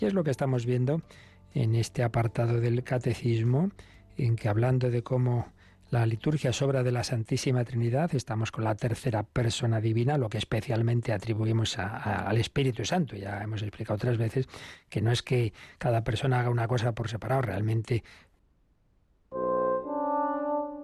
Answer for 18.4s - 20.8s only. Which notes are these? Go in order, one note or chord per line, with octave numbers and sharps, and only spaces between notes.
B1 C5
C#4 D4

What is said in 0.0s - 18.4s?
Y es lo que estamos viendo en este apartado del catecismo, en que hablando de cómo la liturgia es obra de la Santísima Trinidad, estamos con la tercera persona divina, lo que especialmente atribuimos al Espíritu Santo. Ya hemos explicado otras veces que no es que cada persona haga una cosa por separado, realmente